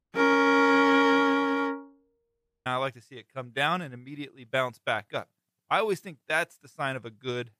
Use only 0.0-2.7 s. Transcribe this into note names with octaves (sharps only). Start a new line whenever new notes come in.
C#4 A#4